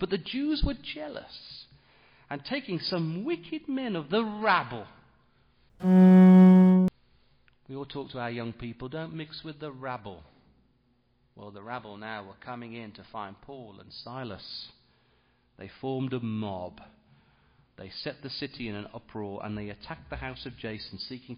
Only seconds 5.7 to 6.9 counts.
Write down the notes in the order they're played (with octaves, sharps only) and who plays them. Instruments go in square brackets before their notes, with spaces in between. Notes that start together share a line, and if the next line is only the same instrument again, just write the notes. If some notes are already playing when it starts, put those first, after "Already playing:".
[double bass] F#3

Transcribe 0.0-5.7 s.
But the Jews were jealous, and taking some wicked men of the rabble,